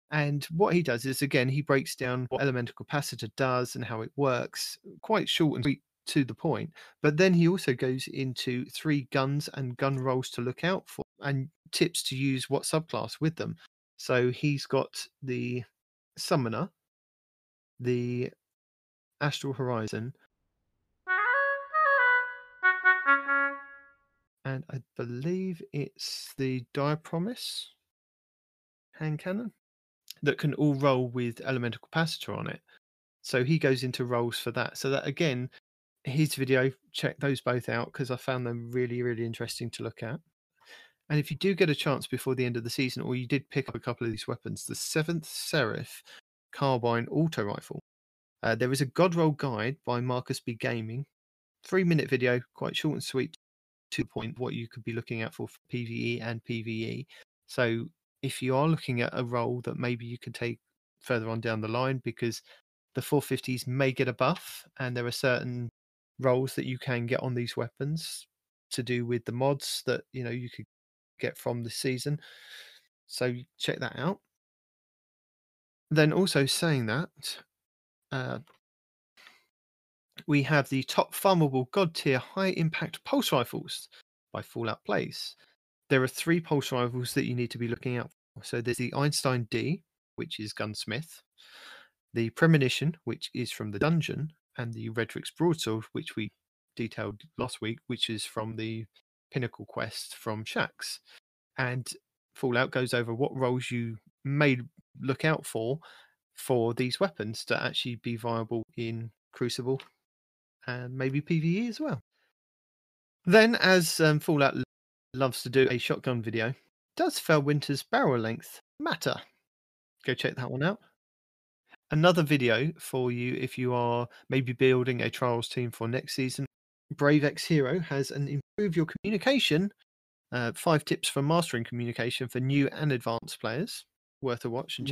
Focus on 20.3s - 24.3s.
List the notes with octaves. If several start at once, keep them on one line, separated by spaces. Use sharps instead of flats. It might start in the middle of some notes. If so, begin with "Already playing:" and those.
F#4
G#4
B4
C#5
D#5
C#5
B4
F#4
F#4
C#4
C#4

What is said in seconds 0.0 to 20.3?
And what he does is again he breaks down what elemental capacitor does and how it works, quite short and sweet to the point. But then he also goes into three guns and gun rolls to look out for and tips to use what subclass with them. So he's got the Summoner, the Astral Horizon,